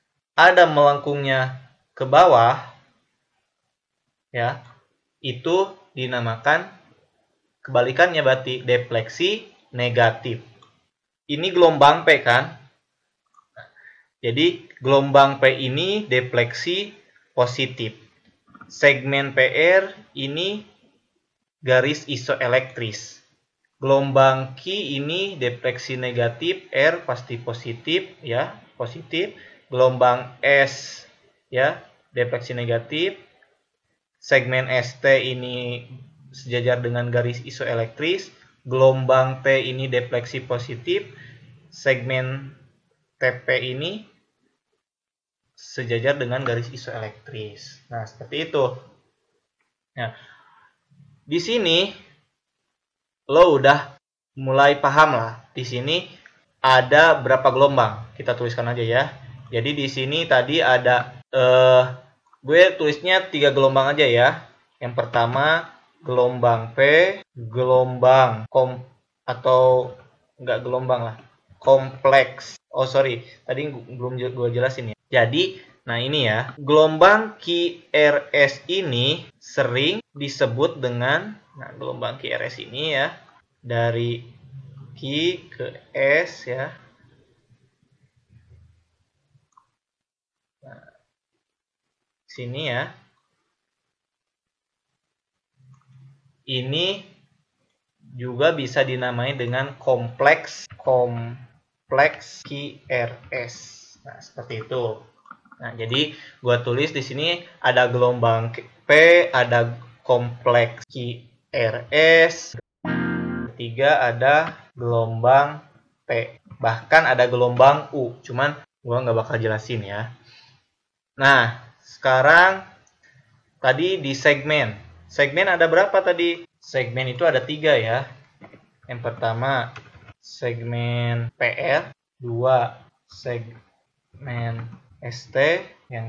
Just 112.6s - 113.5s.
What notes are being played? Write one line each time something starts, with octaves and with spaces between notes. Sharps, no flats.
F2 C3 F3 A#3 D#4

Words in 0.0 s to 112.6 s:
ada melengkungnya ke bawah ya, itu dinamakan kebalikannya berarti defleksi negatif ini gelombang P kan? Jadi gelombang P ini defleksi positif. Segmen PR ini garis isoelektris. Gelombang Q ini defleksi negatif, R pasti positif ya, positif. Gelombang S ya, defleksi negatif. Segmen ST ini sejajar dengan garis isoelektris gelombang T ini defleksi positif, segmen TP ini sejajar dengan garis isoelektris. Nah, seperti itu. Nah, di sini lo udah mulai paham lah. Di sini ada berapa gelombang? Kita tuliskan aja ya. Jadi di sini tadi ada eh gue tulisnya tiga gelombang aja ya. Yang pertama gelombang P, gelombang kom atau enggak gelombang lah, kompleks. Oh sorry, tadi belum gue jelasin ya. Jadi, nah ini ya, gelombang QRS ini sering disebut dengan, nah gelombang QRS ini ya, dari Q ke S ya. Nah, sini ya, ini juga bisa dinamai dengan kompleks kompleks QRS. Nah, seperti itu. Nah, jadi gua tulis di sini ada gelombang P, ada kompleks QRS,